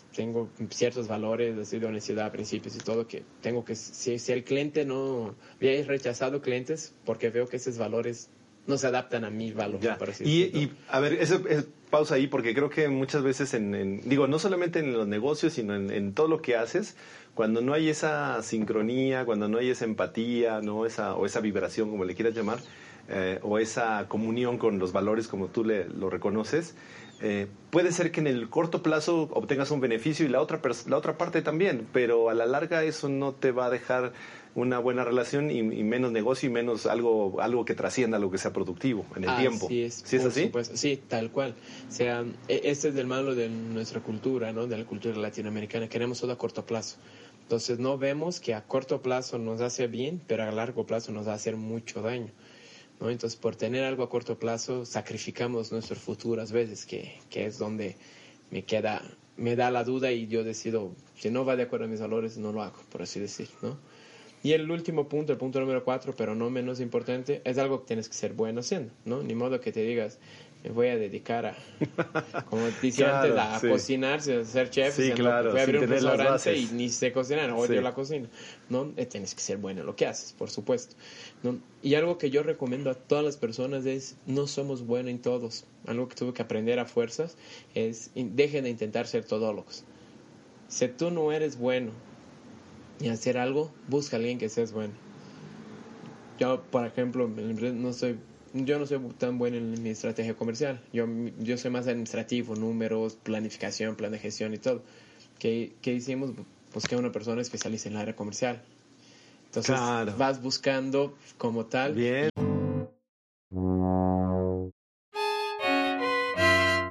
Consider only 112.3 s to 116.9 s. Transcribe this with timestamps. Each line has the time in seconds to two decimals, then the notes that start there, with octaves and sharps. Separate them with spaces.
112.36 G2 D3 D#3 B3 C4
113.52 F#2
115.14 G#4 G#5 A5
115.60 C#4 F#4 C#5 D#5
115.98 B4 C6
116.35 F#2 F4 E5 C6 F6 G6